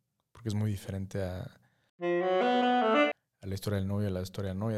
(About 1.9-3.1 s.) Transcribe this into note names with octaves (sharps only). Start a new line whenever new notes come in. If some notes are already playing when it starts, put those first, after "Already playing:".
F3
F#3
B3
B3
A3
D4